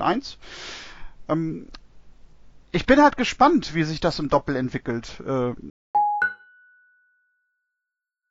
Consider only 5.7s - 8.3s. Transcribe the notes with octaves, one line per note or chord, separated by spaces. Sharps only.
G#5
F#6